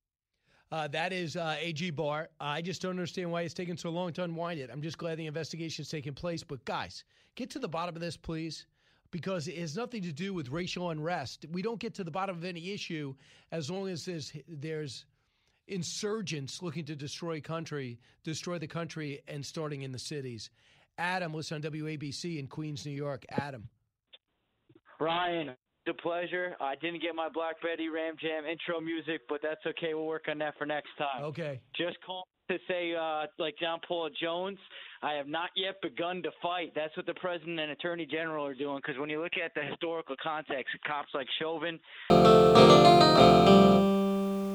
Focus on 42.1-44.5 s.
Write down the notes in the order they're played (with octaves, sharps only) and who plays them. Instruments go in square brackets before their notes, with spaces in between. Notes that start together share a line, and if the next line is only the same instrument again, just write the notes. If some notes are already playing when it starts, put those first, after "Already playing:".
Already playing: [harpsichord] D2 C3 F3
A3
D2 C3 F3 A#3
D4
F4
D#4
D2 C3 F3
G3